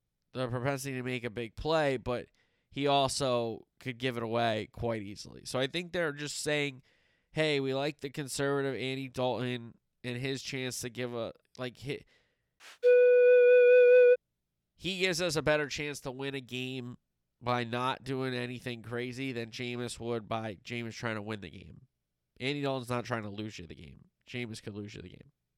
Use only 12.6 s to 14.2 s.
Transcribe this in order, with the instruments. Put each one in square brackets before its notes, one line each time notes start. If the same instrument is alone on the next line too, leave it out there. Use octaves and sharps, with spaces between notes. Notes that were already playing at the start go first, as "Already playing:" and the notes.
[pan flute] B4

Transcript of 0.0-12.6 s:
the propensity to make a big play, but he also could give it away quite easily. So I think they're just saying, "Hey, we like the conservative Andy Dalton and his chance to give a like he,